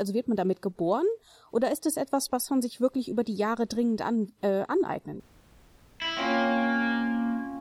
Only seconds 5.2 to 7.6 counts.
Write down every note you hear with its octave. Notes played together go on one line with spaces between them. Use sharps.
E4
A#3 C4 C#4 F4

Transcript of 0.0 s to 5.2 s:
Also wird man damit geboren? Oder ist es etwas, was man sich wirklich über die Jahre dringend an, äh, aneignen